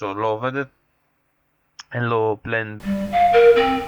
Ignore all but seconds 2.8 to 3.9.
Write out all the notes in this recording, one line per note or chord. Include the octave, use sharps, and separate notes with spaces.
G3
F5
A#4
C4